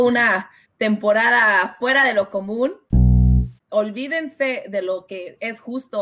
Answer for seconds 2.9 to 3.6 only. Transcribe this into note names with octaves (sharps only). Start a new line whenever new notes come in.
B1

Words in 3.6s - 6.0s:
olvídense de lo que es justo